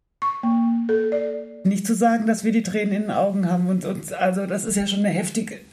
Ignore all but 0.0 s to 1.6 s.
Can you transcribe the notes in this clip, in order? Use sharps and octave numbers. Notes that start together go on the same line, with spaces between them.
C#6
A#3
A4
D5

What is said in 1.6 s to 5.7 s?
nicht zu sagen, dass wir die Tränen in den Augen haben. Und, und also das ist ja schon eine heftige,